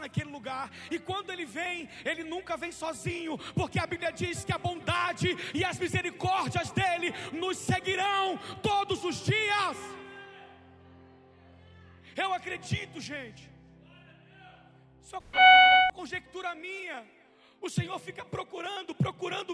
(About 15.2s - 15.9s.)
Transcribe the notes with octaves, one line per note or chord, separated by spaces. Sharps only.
F#5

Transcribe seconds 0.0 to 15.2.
naquele lugar. E quando Ele vem, Ele nunca vem sozinho, porque a Bíblia diz que a bondade e as misericórdias dele nos seguirão todos os dias. Eu acredito, gente. Só